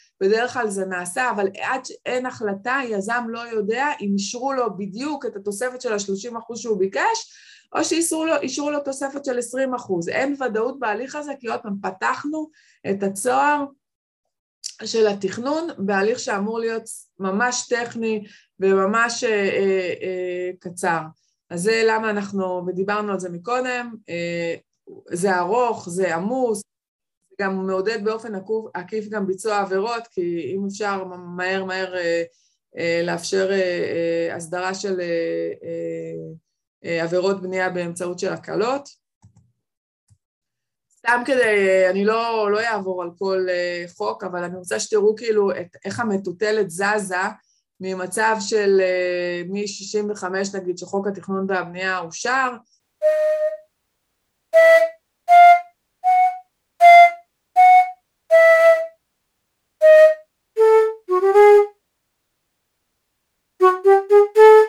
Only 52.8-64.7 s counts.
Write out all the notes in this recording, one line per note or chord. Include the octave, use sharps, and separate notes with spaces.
D#5
E5
F5
F#5
F5
F#5
E5
D#5
A4
F#4
G4
G#4
F#4
G4
G#4
A4